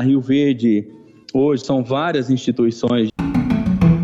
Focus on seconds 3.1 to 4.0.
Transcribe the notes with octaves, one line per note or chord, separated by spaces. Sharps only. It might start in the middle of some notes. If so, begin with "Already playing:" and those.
C#4
B3
A3
F#3
E3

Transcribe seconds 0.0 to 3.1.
Rio Verde hoje são várias instituições